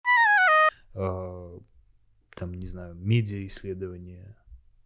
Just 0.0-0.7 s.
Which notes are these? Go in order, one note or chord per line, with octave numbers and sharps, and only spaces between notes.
B5
A#5
G#5
F#5
D#5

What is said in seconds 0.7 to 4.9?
э, там, не знаю, медиа-исследования,